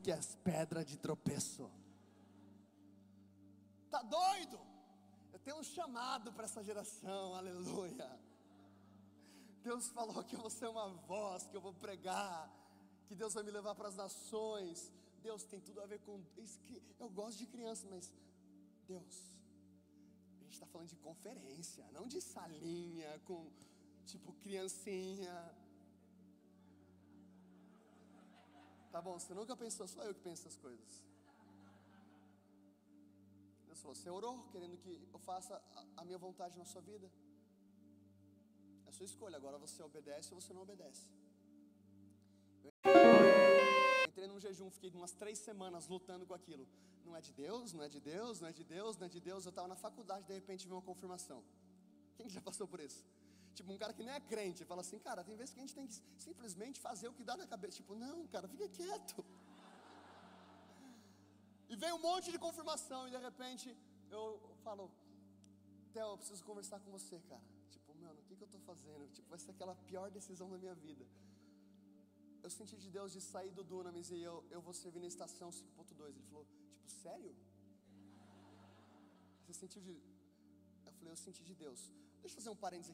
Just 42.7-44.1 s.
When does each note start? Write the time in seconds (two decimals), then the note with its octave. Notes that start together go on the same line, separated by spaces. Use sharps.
42.85 G4 C#5
42.95 F4
43.04 A#3
43.13 G#3
43.22 G3
43.58 C5